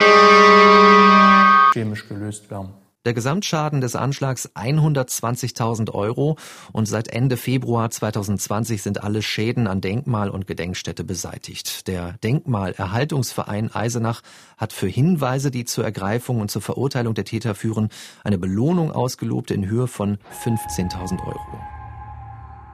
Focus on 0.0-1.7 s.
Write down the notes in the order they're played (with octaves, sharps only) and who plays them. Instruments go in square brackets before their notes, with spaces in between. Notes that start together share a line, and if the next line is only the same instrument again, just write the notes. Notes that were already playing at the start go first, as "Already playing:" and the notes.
[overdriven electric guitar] G3 [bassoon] G#3 [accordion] C#6 D#6 G6